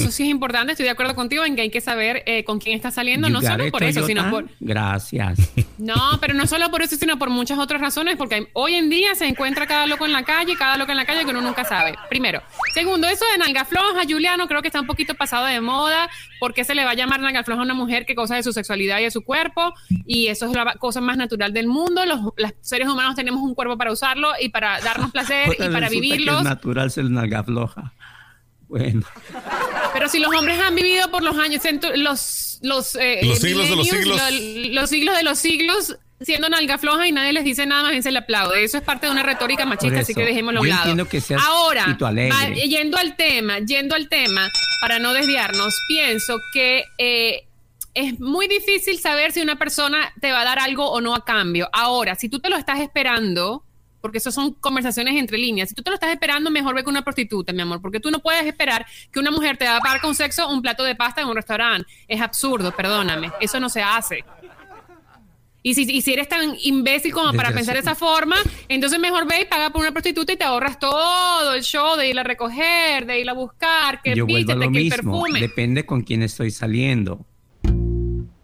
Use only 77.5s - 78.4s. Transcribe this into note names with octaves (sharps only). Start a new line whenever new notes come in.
A#1 F4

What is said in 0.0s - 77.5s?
Eso sí es importante. Estoy de acuerdo contigo en que hay que saber eh, con quién está saliendo, no solo por eso, sino por. Gracias. No, pero no solo por eso, sino por muchas otras razones, porque hoy en día se encuentra cada loco en la calle, cada loco en la calle que uno nunca sabe. Primero. Segundo, eso de nalga floja, Juliano, creo que está un poquito pasado de moda. porque se le va a llamar nalga floja a una mujer que cosa de su sexualidad y de su cuerpo? Y eso es la cosa más natural del mundo. Los, seres humanos tenemos un cuerpo para usarlo y para darnos placer y para vivirlo. Es natural ser nalga floja. Bueno. Pero si los hombres han vivido por los años, los, los, eh, los siglos de los siglos. Los, siglos de los siglos siendo nalga floja y nadie les dice nada, más bien se le aplaude. Eso es parte de una retórica machista, así que dejémoslo a un lado. Que Ahora, yendo al tema, yendo al tema, para no desviarnos, pienso que eh, es muy difícil saber si una persona te va a dar algo o no a cambio. Ahora, si tú te lo estás esperando, porque eso son conversaciones entre líneas. Si tú te lo estás esperando, mejor ve con una prostituta, mi amor, porque tú no puedes esperar que una mujer te va a pagar con sexo un plato de pasta en un restaurante. Es absurdo, perdóname, eso no se hace. Y si, y si eres tan imbécil como para Desde pensar de esa forma, entonces mejor ve y paga por una prostituta y te ahorras todo el show de ir a recoger, de ir a buscar, que Yo vuelvo a vístete, lo que el perfume. Depende con quién estoy saliendo.